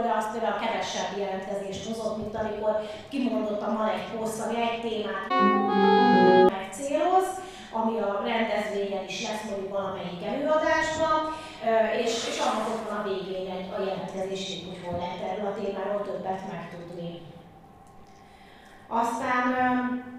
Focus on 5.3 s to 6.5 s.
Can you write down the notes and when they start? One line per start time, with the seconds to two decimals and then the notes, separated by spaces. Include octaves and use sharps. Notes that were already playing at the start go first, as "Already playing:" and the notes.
Already playing: C4 F#4
5.39 G#3
5.53 G4
5.68 G3 G#4
5.83 A4
5.97 B3
6.13 F#3
6.27 F#3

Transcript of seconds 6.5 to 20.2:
megcéloz, ami a rendezvényen is lesz mondjuk valamelyik előadásban, és, és annak ott van a végén egy, a jelentkezés, hogy hol lehet erről a témáról többet megtudni. Aztán